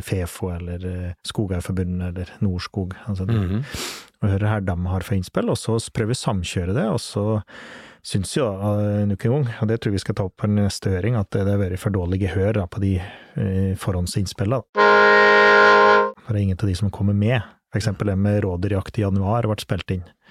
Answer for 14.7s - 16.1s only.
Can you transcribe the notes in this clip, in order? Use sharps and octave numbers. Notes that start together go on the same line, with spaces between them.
G#3 A#4 C5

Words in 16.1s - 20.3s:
For det er ingen av de som kommer med. Eksempel det med rådyrjakt i januar ble spilt inn.